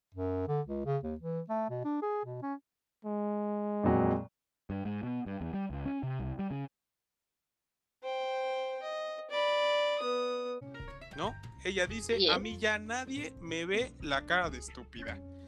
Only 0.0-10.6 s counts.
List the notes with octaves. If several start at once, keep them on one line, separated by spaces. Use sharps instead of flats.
F#2
D3
C#2
C#3
D#2
E3
A3
B2
D4
G#4
B2
C#4
G#3
F2 A#2 F#3
G2
G#2
B2
G2
E2
G3
C#2
C#4
C3
C2
G3
C#3
C5 G5
D#5
D5 B5
B3 D#6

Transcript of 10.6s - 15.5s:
¿No? Ella dice, a mí ya nadie me ve la cara de estúpida.